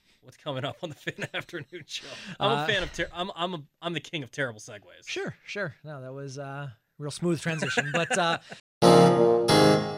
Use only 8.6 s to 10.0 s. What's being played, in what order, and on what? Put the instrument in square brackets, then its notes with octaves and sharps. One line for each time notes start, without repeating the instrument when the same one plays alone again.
[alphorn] A#2 [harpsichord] C#3 F3 C4 D#4
[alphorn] A#2
[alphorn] G#2 [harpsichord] C3 D#3 A#3 D#4 G#4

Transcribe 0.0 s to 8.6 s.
What's coming up on the fan afternoon show? I'm Uh, a fan of. Ter- I'm I'm a, I'm the king of terrible segues. Sure, sure. No, that was uh real smooth transition. but uh